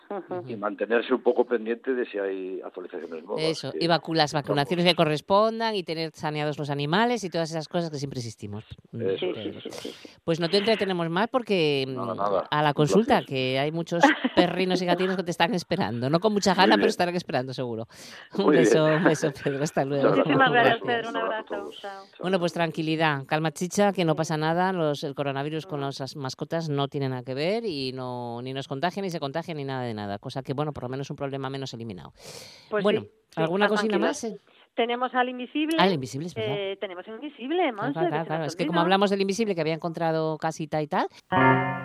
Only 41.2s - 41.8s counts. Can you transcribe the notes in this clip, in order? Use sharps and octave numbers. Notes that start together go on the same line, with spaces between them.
C3 F#3 F4